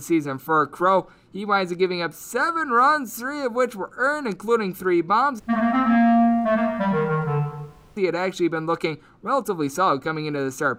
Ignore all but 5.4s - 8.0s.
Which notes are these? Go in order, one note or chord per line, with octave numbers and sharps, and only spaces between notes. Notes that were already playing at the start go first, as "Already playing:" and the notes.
A#3
A3
A#3
C4
A#3
A3
A#3
G3
D#3
D#3
D3